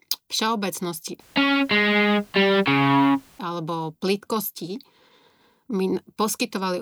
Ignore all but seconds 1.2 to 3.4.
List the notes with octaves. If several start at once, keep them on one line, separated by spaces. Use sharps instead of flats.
C#4
G#3
G3
C#3